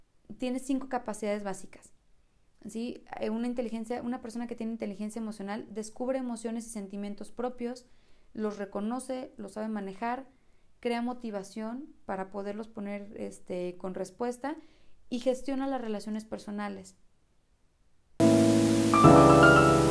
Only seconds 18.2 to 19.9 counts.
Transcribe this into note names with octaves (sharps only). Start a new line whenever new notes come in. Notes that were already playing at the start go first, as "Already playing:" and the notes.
Already playing: A2 E3 A#3 C#4 E4
D6
C#2 C#3 E3 G3 D4 E6
D6
E6
F6
E6